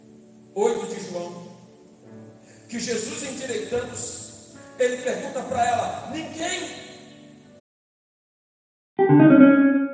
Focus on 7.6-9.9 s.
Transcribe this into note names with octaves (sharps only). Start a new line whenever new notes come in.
G4
D3
D#4
C#4
C#4